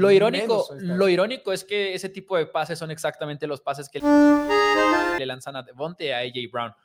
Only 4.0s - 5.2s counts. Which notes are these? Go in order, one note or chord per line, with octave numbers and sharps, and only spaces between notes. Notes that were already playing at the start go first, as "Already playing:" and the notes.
D4
G#4 A#5
D#4 C5
F4 A5